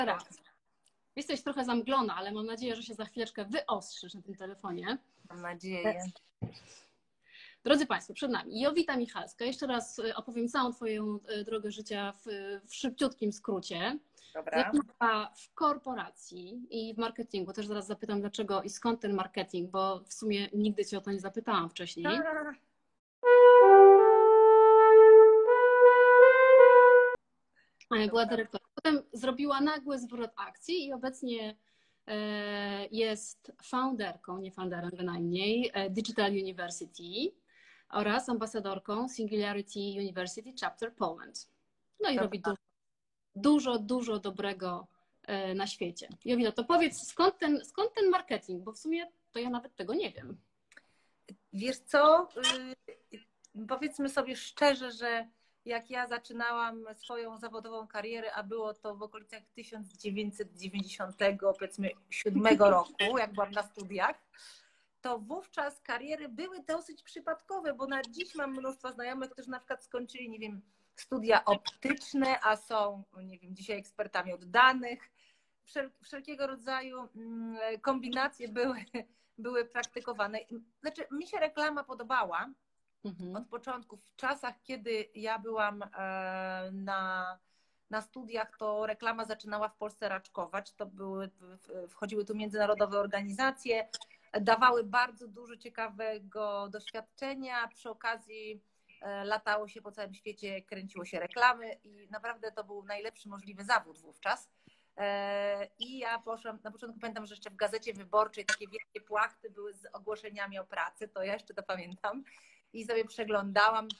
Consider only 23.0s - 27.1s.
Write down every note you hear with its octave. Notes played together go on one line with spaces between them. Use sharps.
B4
G4
A4
B4
B4
C5
B4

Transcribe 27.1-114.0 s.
Była dyrektorką potem zrobiła nagły zwrot akcji i obecnie e, jest founderką, nie founderem bynajmniej, e, Digital University oraz ambasadorką Singularity University Chapter Poland. No i robi dużo, dużo, dużo dobrego e, na świecie. Jowina, to powiedz, skąd ten, skąd ten marketing? Bo w sumie to ja nawet tego nie wiem. Wiesz co? Y, powiedzmy sobie szczerze, że jak ja zaczynałam swoją zawodową karierę, a było to w okolicach 1990, powiedzmy 7 roku, jak byłam na studiach, to wówczas kariery były dosyć przypadkowe, bo na dziś mam mnóstwo znajomych, którzy na przykład skończyli, nie wiem, studia optyczne, a są, nie wiem, dzisiaj ekspertami od danych. Wszelkiego rodzaju mm, kombinacje były, były praktykowane. Znaczy, mi się reklama podobała mhm. od początku. W czasach, kiedy ja byłam e, na, na studiach, to reklama zaczynała w Polsce raczkować. To były, wchodziły tu międzynarodowe organizacje, dawały bardzo dużo ciekawego doświadczenia. Przy okazji latało się po całym świecie, kręciło się reklamy i naprawdę to był najlepszy możliwy zawód wówczas. E, I ja poszłam, na początku pamiętam, że jeszcze w gazecie wyborczej takie wielkie płachty były z ogłoszeniami o pracy, to ja jeszcze to pamiętam. I sobie przeglądałam,